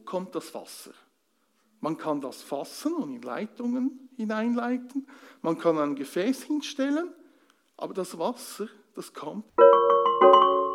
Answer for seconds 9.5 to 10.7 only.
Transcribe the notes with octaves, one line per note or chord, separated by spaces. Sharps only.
F4 A#4 C#5
C#6
C#6
C6
C#4 F#4 A4 C#5 C6
C6
C#6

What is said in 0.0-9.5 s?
kommt das Wasser. Man kann das fassen und in Leitungen hineinleiten. Man kann ein Gefäß hinstellen, aber das Wasser, das kommt